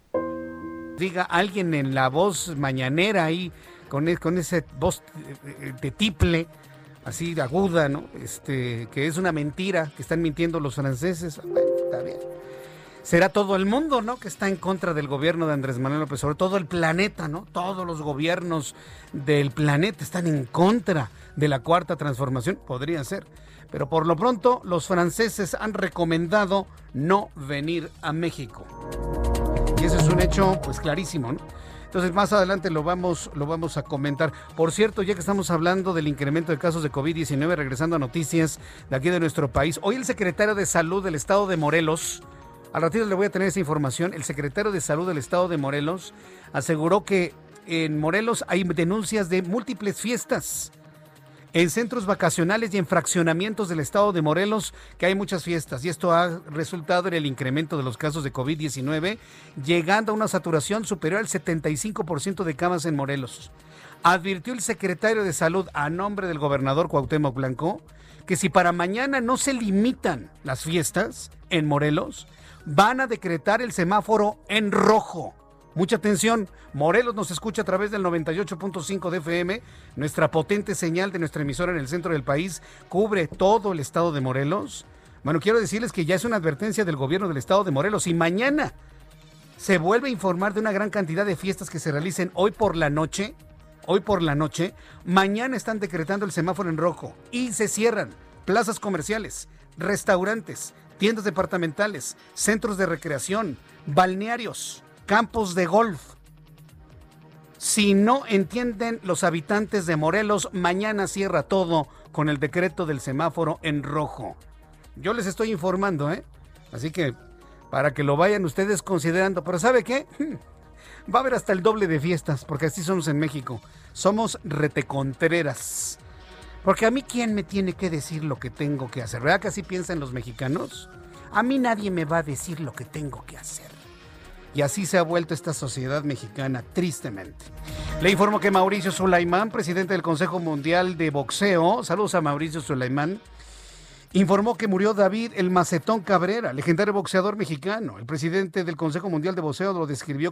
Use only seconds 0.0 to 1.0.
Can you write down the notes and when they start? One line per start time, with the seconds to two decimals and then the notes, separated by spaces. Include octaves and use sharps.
0.14 E2 C5
0.61 E2